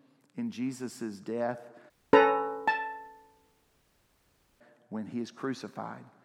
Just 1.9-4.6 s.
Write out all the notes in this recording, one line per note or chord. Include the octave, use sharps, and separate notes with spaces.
C#4 A4 B4 A#5
A5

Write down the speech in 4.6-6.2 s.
when he is crucified.